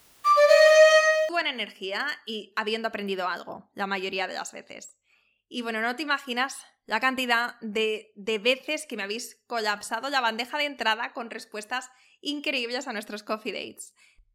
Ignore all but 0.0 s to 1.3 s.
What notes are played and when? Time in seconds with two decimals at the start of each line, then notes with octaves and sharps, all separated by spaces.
0.25 D6
0.36 D5
0.48 D#5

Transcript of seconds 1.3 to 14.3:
buena energía y habiendo aprendido algo, la mayoría de las veces. Y bueno, no te imaginas la cantidad de, de, veces que me habéis colapsado la bandeja de entrada con respuestas increíbles a nuestros coffee dates.